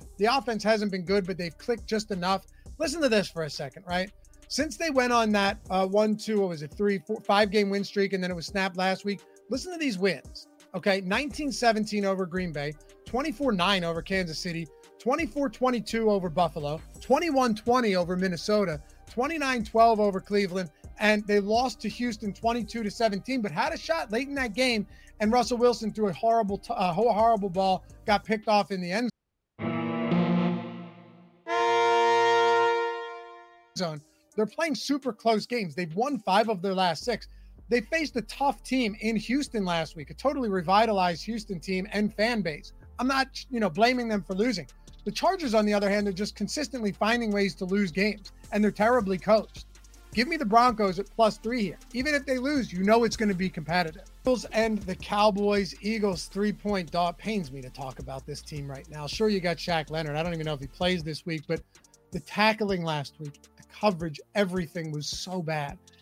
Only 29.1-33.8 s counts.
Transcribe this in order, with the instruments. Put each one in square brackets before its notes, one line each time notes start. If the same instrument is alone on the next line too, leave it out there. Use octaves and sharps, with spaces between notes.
[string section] A#2 E3
[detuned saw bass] F3
[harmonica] F4 A#4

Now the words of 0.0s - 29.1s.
The offense hasn't been good, but they've clicked just enough. Listen to this for a second, right? Since they went on that uh, one, two, what was it, three, four, five game win streak, and then it was snapped last week. Listen to these wins. Okay. 19 17 over Green Bay, 24 9 over Kansas City, 24 22 over Buffalo, 21 20 over Minnesota, 29 12 over Cleveland, and they lost to Houston 22 to 17, but had a shot late in that game. And Russell Wilson threw a horrible, uh, horrible ball, got picked off in the end